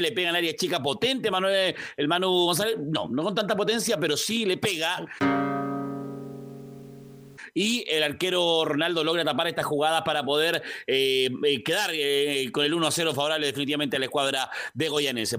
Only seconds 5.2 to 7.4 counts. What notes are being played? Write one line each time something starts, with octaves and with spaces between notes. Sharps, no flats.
C#3 G3 A#3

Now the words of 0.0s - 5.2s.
le pega en área chica potente Manuel, el Manu González, no, no con tanta potencia, pero sí le pega